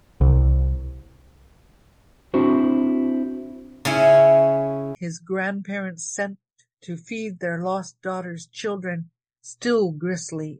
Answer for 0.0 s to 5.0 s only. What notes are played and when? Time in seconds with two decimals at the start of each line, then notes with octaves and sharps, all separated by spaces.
0.21 C2
2.34 C4 D4 E4 F#4 C5
3.85 C#3 C#4 E4